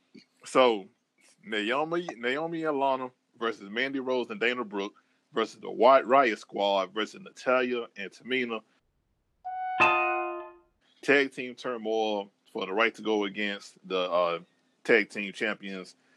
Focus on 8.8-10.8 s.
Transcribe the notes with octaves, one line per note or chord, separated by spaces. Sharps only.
F#5
F4 D#5 A5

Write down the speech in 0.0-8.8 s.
So Naomi, Naomi and Lana versus Mandy Rose and Dana Brooke versus the White Riot Squad versus Natalya and Tamina